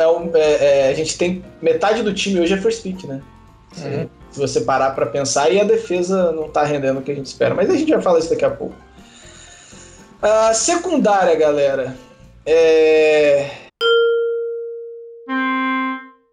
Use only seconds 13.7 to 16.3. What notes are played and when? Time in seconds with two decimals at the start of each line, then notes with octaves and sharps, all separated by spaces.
13.81 A#4
15.28 C4